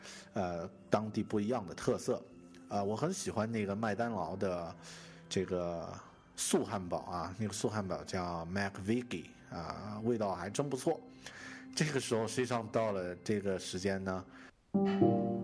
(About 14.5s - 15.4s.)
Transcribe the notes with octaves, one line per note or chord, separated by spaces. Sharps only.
G3
A#2